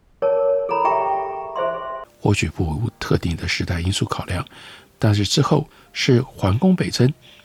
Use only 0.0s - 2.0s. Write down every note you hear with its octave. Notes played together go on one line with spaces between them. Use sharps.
G#4 A#4 C#5 A5
G#4 A4 C#5 A#5 B5
G4 G#4 E5 G5 A#5 C#6
G#4 C5 E5 C6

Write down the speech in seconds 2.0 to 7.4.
或许不无特定的时代因素考量，但是之后是桓公北征，